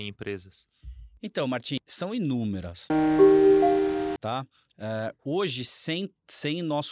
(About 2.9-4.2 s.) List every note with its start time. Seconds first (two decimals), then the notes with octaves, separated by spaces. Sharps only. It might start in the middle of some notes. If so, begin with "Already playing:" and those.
Already playing: D#3 D5
3.19 G4
3.62 F5